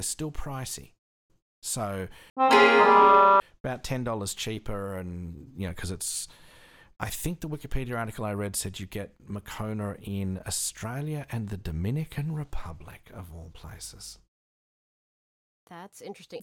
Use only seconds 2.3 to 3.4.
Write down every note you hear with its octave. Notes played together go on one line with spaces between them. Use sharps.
C4
A#3 C#4 F4 G#4
G#3
G3